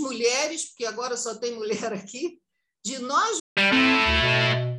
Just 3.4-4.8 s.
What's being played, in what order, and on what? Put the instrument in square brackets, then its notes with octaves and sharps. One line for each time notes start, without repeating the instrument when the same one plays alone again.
[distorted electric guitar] G3
[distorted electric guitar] A3 E4 [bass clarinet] C4
[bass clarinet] D2
B2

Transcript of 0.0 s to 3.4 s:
mulheres, porque agora só tem mulher aqui, de nós